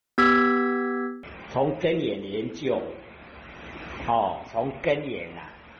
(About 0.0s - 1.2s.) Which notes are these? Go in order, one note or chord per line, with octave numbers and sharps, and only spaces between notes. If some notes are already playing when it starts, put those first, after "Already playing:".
B3 G4 E6 G#6 B6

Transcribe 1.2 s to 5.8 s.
从根源研究，哦，从根源啊，